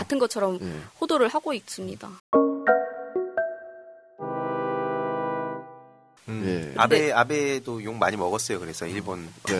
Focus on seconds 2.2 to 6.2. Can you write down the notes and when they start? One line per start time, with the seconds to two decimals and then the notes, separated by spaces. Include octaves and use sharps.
2.33 C#4 A#4 D#5 C#6
2.67 B4 E5 F#5 F6 G6 A#6
3.16 F#4
3.37 E5 G6
4.21 C3 D#3 G#3 E4 G4 B4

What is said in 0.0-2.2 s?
같은 것처럼 예. 호도를 하고 있습니다.